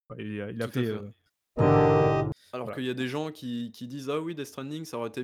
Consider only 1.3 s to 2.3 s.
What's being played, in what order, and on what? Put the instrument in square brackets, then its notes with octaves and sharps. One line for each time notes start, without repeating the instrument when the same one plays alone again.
[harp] A1 G#2 B2 [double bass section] D3 [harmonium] G4 D#5 [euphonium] A#4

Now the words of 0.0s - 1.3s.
quoi. Il, a- il a Tout à fait. fait. euh,